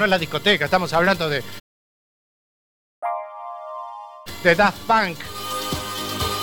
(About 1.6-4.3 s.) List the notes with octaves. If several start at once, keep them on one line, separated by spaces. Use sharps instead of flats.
D#5 F5 G#5 A#5 C6 D6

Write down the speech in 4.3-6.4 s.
de Daft Punk.